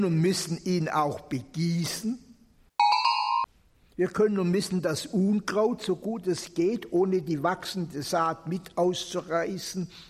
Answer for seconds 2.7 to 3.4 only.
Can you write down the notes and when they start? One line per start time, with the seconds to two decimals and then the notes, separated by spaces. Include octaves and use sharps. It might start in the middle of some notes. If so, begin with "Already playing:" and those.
2.80 G#5 A#5
2.92 A5 B5
3.05 A#5 C6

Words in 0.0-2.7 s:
und müssen ihn auch begießen.